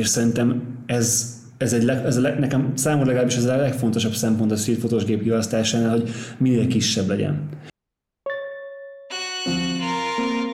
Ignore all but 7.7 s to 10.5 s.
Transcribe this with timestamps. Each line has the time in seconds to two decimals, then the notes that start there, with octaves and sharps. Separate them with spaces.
8.26 C#5 A6
9.10 F#4 F#6
9.46 D2 F3 C4
9.80 F4 A#4
10.18 A#3 C4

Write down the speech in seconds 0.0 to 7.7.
És szerintem ez, ez, egy leg, ez a leg, nekem számomra legalábbis ez a legfontosabb szempont a streetfotós gép kiválasztásánál, hogy minél kisebb legyen.